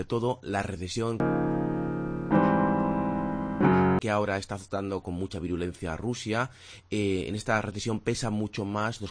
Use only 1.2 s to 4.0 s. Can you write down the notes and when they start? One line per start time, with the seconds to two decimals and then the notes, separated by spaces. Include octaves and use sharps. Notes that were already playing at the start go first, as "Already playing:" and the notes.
Already playing: C#3 F3 A#3 D#4
2.31 G#2 E3 G3 C4
3.60 F#2 C#3 F#3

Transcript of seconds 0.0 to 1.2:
todo la recesión